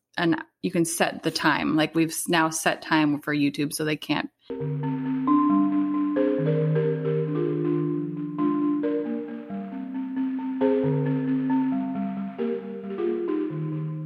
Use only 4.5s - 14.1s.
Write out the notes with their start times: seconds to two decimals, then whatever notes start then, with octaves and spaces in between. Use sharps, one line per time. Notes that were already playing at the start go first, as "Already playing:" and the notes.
Already playing: C4 G4 A#4
4.60 D3
4.83 C4
5.06 C4
5.27 D4
5.49 G3
5.72 D4
5.94 D4
6.16 C4 G#4 C5
6.38 D#3
6.46 A#4 D5
6.61 D#3
6.75 G4 A#4
6.83 C4
7.05 D#3 G4 A#4
7.27 D4
7.35 F4 G#4
7.49 D#3
7.64 D4 F4
7.72 D#3
7.95 F3
8.17 D4
8.38 G#3 D4 F4
8.61 D4
8.83 D4 A#4 D5
9.05 A#3
9.28 A#3
9.50 G3
9.72 C4
9.95 C4
10.16 C4
10.39 C4
10.61 C4 G#4 C5
10.83 D3
11.06 C4
11.28 C4
11.50 C4
11.72 G3
11.95 G3
12.17 G3
12.38 A#3 G4 A#4
12.62 G3
12.83 G3
12.90 G4
12.98 F4 G#4
13.05 A#3
13.28 A#3 D#4 G4
13.50 D#3
13.72 D#3